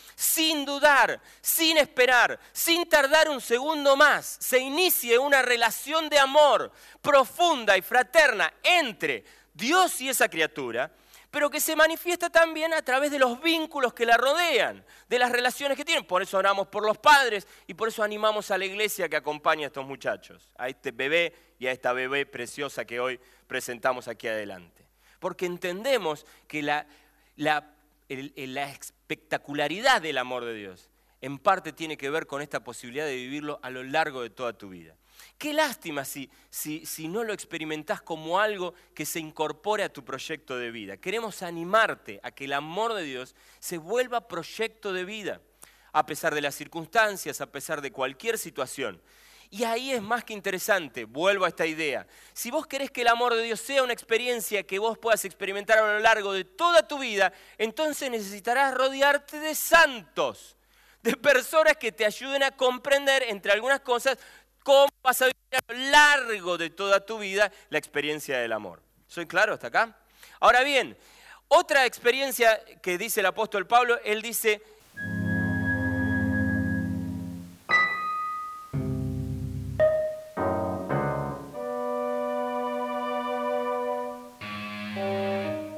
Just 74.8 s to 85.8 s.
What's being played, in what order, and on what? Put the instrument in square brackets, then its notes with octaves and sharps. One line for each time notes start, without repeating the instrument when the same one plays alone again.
[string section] F2 G#2 [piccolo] G#6
[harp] D#6 B6
[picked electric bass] G1 C#2 C3
[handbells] D#5
[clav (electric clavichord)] F#2 A2 D#4
C#2 D3 C5 D#5 F#5
[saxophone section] B3 D5
[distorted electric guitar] G#2
[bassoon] G3
D#4